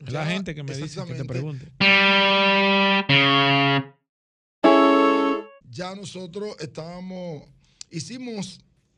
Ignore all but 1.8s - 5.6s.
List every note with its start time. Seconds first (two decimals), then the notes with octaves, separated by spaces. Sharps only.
1.81 G3
3.10 C#3
4.64 G#3 C#4 E4 G#4 A4 C#5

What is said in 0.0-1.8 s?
La gente que me dice que te pregunte.